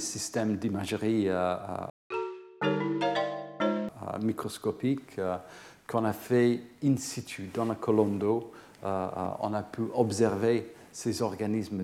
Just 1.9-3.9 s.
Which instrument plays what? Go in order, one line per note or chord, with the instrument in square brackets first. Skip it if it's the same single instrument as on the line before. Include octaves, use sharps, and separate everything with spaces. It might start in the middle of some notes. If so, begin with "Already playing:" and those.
[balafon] F#4 A4 A#5
D3 G3 D#4 G4 A#4 C#5
E4
A#4 C#5 F5 A#5
D5 E5 G5 C6
G#3 D#4 F4 C5 C#5